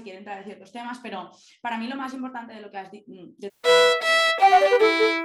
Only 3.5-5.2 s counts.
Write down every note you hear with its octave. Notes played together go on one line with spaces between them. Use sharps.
B4 E5
E5
G4 G5
F#5
D5
B4
E4 A4
A4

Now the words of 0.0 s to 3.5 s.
quiere entrar en ciertos temas, pero para mí lo más importante de, lo que has de